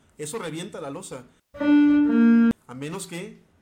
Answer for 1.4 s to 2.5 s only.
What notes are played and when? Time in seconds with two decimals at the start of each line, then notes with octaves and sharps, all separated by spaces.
1.56 D4
2.06 A#3